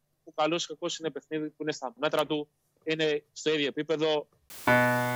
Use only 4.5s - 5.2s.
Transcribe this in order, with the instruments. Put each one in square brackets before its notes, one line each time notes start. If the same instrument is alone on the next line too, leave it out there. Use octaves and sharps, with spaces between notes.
[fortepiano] B2